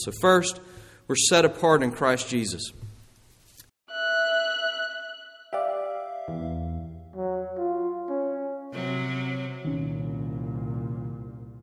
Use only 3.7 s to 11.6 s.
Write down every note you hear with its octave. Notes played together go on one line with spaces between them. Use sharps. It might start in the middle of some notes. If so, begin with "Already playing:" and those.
E5 F#6
G4 D5 E5 F5
E2
F#3
F4
C#4
C3 F#3
C2 A#2 D#3 C#4